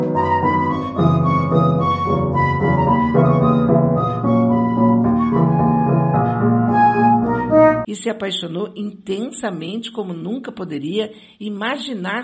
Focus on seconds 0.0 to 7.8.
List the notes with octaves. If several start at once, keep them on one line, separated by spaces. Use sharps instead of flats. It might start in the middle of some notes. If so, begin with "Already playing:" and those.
Already playing: D#3 F#3 B3
F#2 A#5
B5
A#5
D#3 F#3 B3 B5
B5
G#1 C#6
F#2 C#3 E3 B3 D#6
G#1 C#6
F#2 C#3 E3 B3 D#6
F#1 C#6
E2 C#3 F#3
F#1 B5
E2 C#3 F#3 B5
A#5
D#2 B5
B5
C#3 E3 B3 E4 C#6
D#6
C#6
D#2 D#6
C#3 E3 B3 E4
A#1 D#6
A#2 F#3 C#4 C#6
A#1 B5
A#2 F#3 C#4
D#2
C#6
C#3 E3 B5
G#5
D#2
C#3 E3
A#1
A#2 G#3
A#1 G#5
A#2 G#3
B1 A#4
A#2 A#3 D#4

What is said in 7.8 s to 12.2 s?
e se apaixonou intensamente como nunca poderia imaginar